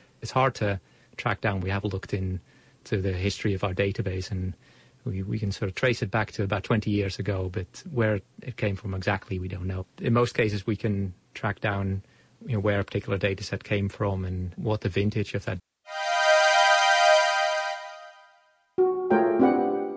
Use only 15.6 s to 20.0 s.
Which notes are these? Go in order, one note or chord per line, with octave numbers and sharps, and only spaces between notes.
D#5 F5 G5 B5 G6
F#4
A3 F4 G#4 A#4 C#5 G5
C4 D4 G4 B4 F#5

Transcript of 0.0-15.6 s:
It's hard to track down. We have looked into the history of our database and we, we can sort of trace it back to about 20 years ago, but where it came from exactly, we don't know. In most cases, we can track down you know, where a particular data set came from and what the vintage of that